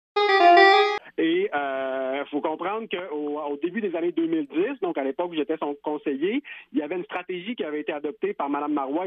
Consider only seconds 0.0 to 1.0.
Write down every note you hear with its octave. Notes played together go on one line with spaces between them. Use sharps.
G#4
G4
F4
G4
G#4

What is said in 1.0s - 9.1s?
Et il euh, faut comprendre qu'au au début des années 2010, donc à l'époque où j'étais son conseiller, il y avait une stratégie qui avait été adoptée par Mme Marois